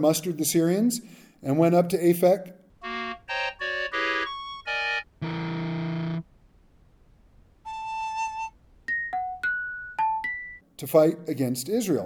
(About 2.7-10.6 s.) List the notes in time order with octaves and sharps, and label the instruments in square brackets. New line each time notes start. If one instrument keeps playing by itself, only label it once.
[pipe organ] A#3 F#4
C5 C#5 D#5 G5 A5 A#5
F#4 C#5 D5
E4 G4 G#4 B4 C#5 D#5
C#6
A#4 D5 D#5 G#5
[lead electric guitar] E3 A#4
[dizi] A5
[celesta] A#6
F#5
F#6
A5
B6